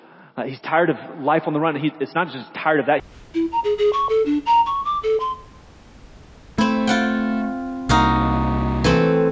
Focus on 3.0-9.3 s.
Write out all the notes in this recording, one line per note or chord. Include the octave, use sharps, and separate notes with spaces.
E4
A#5
G#4
G#4
C#6
A4
D4
A#5
C#6
D6
A4
C6
A3 C4 E4
F4 F#5 G5
C2 A#3 D#4 F#4 F5
E3 A3 C4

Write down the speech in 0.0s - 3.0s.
Uh, he's tired of life on the run. He, it's not just tired of that.